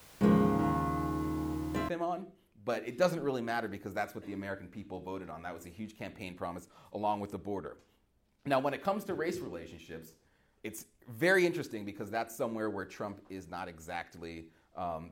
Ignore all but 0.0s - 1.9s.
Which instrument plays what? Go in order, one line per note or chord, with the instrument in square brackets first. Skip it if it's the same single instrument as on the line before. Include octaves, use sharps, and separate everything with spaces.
[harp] A1 D#2 [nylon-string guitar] C#3 F3 [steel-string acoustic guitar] G#3 A#3
[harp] D#2
[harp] C4 F4 G#4 [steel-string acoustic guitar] D5 E5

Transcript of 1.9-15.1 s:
him on, but it doesn't really matter because that's what the American people voted on. That was a huge campaign promise along with the border. Now, when it comes to race relationships, it's very interesting because that's somewhere where Trump is not exactly, um,